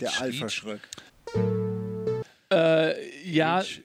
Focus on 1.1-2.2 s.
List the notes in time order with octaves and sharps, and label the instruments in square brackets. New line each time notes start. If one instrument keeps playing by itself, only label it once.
[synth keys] A#4
A2 F#3 A3 A4
B2 A4